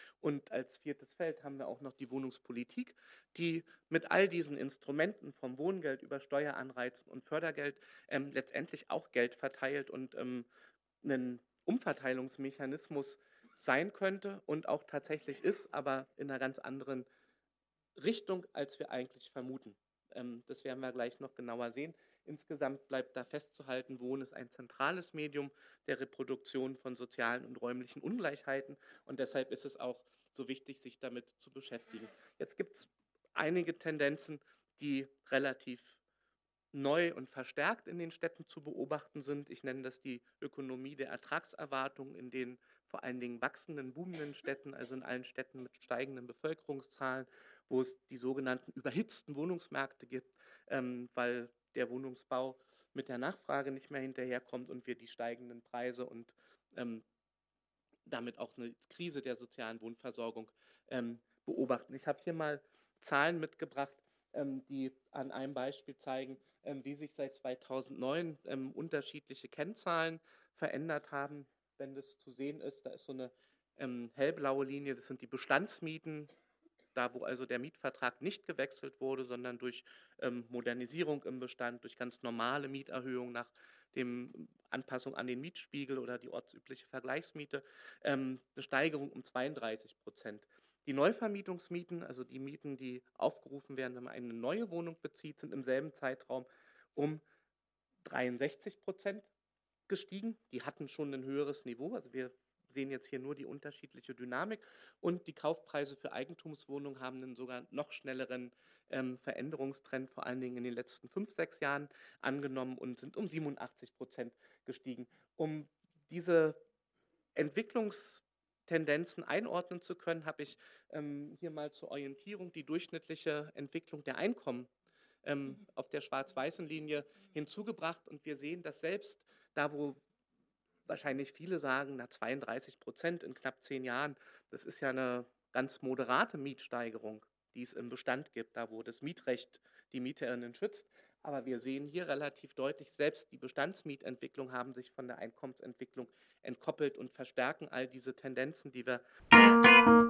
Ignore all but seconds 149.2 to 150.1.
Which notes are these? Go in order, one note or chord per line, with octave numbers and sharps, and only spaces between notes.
G#3 A#3 B3 F4 A#4
B3 F4 B4
A#3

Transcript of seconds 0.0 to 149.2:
Und als viertes Feld haben wir auch noch die Wohnungspolitik, die mit all diesen Instrumenten vom Wohngeld über Steueranreizen und Fördergeld ähm, letztendlich auch Geld verteilt und ähm, einen Umverteilungsmechanismus sein könnte und auch tatsächlich ist, aber in einer ganz anderen Richtung, als wir eigentlich vermuten. Ähm, das werden wir gleich noch genauer sehen. Insgesamt bleibt da festzuhalten, Wohnen ist ein zentrales Medium der Reproduktion von sozialen und räumlichen Ungleichheiten und deshalb ist es auch so wichtig, sich damit zu beschäftigen. Jetzt gibt es einige Tendenzen, die relativ neu und verstärkt in den Städten zu beobachten sind. Ich nenne das die Ökonomie der Ertragserwartung in den vor allen Dingen wachsenden, boomenden Städten, also in allen Städten mit steigenden Bevölkerungszahlen, wo es die sogenannten überhitzten Wohnungsmärkte gibt, ähm, weil der Wohnungsbau mit der Nachfrage nicht mehr hinterherkommt und wir die steigenden Preise und ähm, damit auch eine Krise der sozialen Wohnversorgung ähm, beobachten. Ich habe hier mal Zahlen mitgebracht, die an einem Beispiel zeigen, ähm, wie sich seit 2009 ähm, unterschiedliche Kennzahlen verändert haben. Wenn das zu sehen ist, da ist so eine hellblaue Linie, das sind die Bestandsmieten, da wo also der Mietvertrag nicht gewechselt wurde, sondern durch Modernisierung im Bestand, durch ganz normale Mieterhöhung nach dem Anpassung an den Mietspiegel oder die ortsübliche Vergleichsmiete, eine Steigerung um 32 Prozent. Die Neuvermietungsmieten, also die Mieten, die aufgerufen werden, wenn man eine neue Wohnung bezieht, sind im selben Zeitraum um 63 Prozent gestiegen. Die hatten schon ein höheres Niveau. Also wir sehen jetzt hier nur die unterschiedliche Dynamik. Und die Kaufpreise für Eigentumswohnungen haben einen sogar noch schnelleren ähm, Veränderungstrend, vor allen Dingen in den letzten fünf, sechs Jahren angenommen und sind um 87 Prozent gestiegen. Um diese Entwicklungs- Tendenzen einordnen zu können, habe ich ähm, hier mal zur Orientierung die durchschnittliche Entwicklung der Einkommen ähm, mhm. auf der schwarz-weißen Linie hinzugebracht. Und wir sehen, dass selbst da, wo wahrscheinlich viele sagen, na 32 Prozent in knapp zehn Jahren, das ist ja eine ganz moderate Mietsteigerung, die es im Bestand gibt, da wo das Mietrecht die Mieterinnen schützt. Aber wir sehen hier relativ deutlich, selbst die Bestandsmietentwicklung haben sich von der Einkommensentwicklung entkoppelt und verstärken all diese Tendenzen, die wir